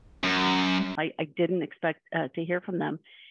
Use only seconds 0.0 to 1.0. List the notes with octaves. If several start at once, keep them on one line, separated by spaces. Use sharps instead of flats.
F#2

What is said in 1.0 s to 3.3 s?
I, I didn't expect uh, to hear from them.